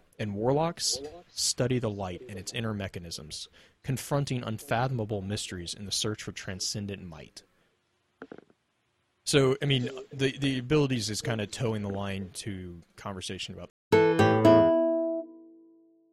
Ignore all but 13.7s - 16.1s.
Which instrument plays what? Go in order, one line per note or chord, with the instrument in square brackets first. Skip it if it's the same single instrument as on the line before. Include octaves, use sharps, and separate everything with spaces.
[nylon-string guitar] E3 A4
A2 G4
E2 E4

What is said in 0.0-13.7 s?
And warlocks study the light and its inner mechanisms, confronting unfathomable mysteries in the search for transcendent might. So, I mean, the the abilities is kind of towing the line to conversation about